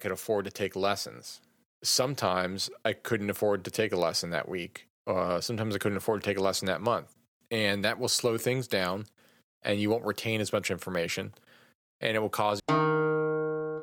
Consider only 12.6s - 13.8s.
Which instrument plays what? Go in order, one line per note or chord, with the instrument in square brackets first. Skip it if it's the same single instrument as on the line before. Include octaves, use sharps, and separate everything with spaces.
[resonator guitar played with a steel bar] D#3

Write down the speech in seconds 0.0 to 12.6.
could afford to take lessons. Sometimes i couldn't afford to take a lesson that week. Uh, sometimes i couldn't afford to take a lesson that month. And that will slow things down and you won't retain as much information and it will cause